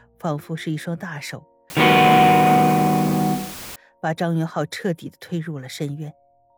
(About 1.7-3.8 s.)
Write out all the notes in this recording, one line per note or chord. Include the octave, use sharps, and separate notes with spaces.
D#3 G3 B3 F#4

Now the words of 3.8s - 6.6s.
把张云浩彻底的推入了深渊，